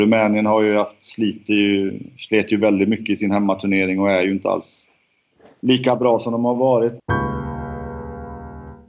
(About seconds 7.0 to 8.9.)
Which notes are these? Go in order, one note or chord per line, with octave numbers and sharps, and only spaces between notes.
D#1 C#2 B5 C#6 G6